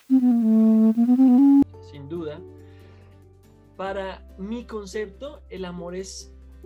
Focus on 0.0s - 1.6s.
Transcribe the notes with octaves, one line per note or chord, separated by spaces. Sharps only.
C4
B3
A#3
A3
A#3
B3
C4
B3
C#4